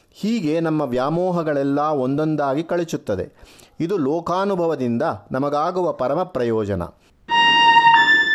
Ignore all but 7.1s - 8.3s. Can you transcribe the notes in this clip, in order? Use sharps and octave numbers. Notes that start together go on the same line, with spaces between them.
A#5
A6